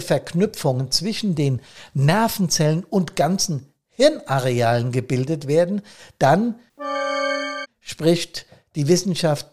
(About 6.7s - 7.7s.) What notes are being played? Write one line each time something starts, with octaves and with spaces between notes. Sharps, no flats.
C#4 D5 G6 C#7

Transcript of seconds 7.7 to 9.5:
spricht die Wissenschaft